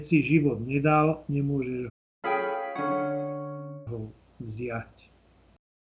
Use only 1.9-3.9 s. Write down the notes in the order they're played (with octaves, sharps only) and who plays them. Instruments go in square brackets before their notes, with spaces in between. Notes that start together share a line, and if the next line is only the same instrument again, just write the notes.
[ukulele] C#4 G#4 G5 [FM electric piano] A4 F5 B5
[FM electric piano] D3 C#5 [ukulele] C#4 F#5